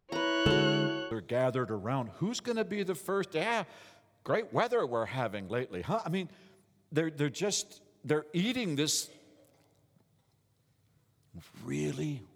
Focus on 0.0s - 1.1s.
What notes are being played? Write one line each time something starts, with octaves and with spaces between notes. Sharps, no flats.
E4 B4 C#5 A#5 F#6
D3 G#3 F#4 A4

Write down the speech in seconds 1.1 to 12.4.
are gathered around. Who's going to be the first? Yeah, great weather we're having lately, huh? I mean, they're, they're just, they're eating this really,